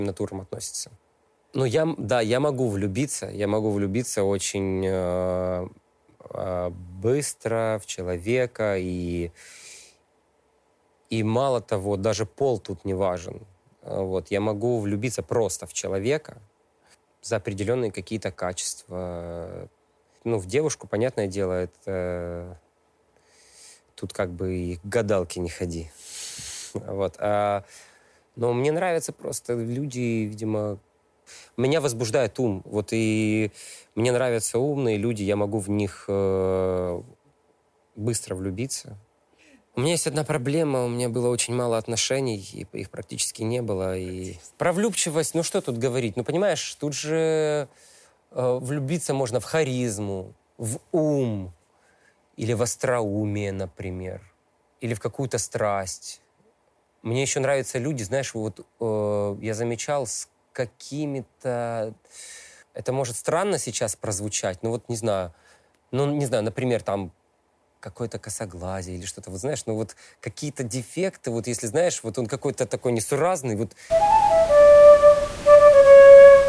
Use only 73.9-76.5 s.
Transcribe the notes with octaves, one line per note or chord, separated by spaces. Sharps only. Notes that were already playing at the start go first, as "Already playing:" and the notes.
E5
G#5
A5
G#5
E5
D5
D5
D5
C#5
C#5